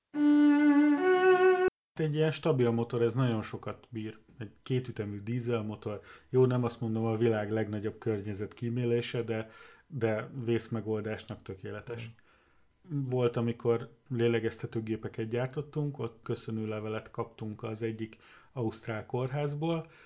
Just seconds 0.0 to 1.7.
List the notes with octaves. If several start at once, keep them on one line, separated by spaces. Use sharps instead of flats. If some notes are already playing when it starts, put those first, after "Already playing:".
D4
F#4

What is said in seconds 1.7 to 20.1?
Egy ilyen stabil motor, ez nagyon sokat bír. Egy kétütemű dízelmotor. Jó, nem azt mondom a világ legnagyobb környezet kímélése, de, de vészmegoldásnak tökéletes. Mm. Volt, amikor lélegeztetőgépeket gyártottunk, ott köszönő levelet kaptunk az egyik ausztrál kórházból,